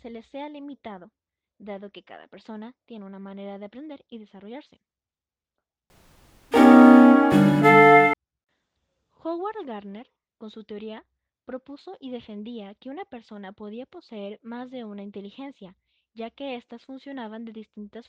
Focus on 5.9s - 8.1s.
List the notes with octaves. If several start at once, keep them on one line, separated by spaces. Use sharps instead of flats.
B3 C#4 D#4 G4 A#4
D3 G3
A4 F5